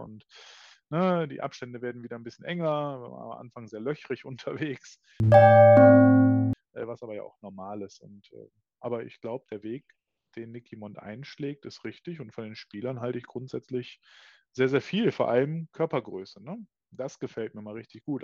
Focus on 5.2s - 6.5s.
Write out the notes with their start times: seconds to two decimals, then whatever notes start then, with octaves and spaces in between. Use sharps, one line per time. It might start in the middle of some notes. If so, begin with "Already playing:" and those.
Already playing: A2
5.32 D5 G5
5.77 C4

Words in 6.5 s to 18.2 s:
äh, was aber ja auch normal ist. Und, äh, aber ich glaube, der Weg, den Nicky Mond einschlägt, ist richtig und von den Spielern halte ich grundsätzlich sehr, sehr viel, vor allem Körpergröße. Ne? Das gefällt mir mal richtig gut.